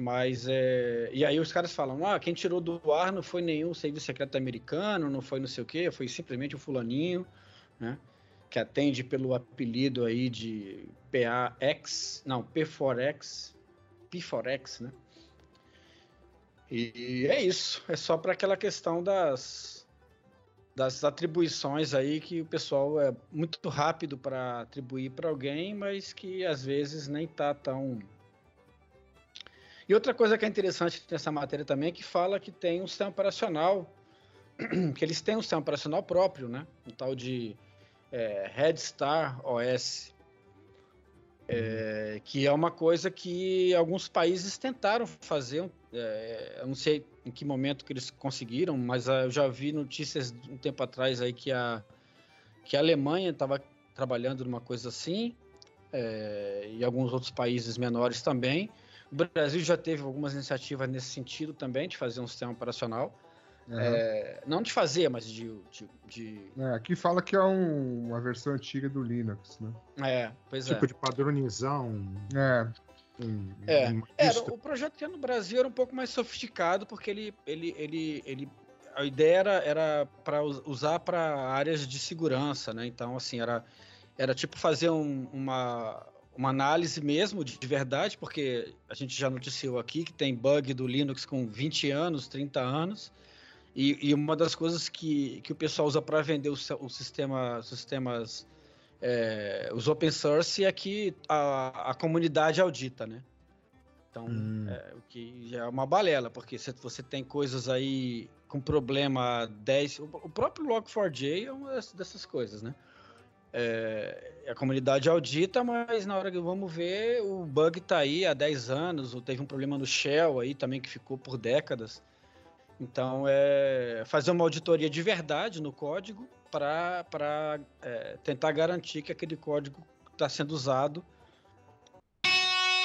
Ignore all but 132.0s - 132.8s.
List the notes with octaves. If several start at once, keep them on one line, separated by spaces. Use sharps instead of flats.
F#4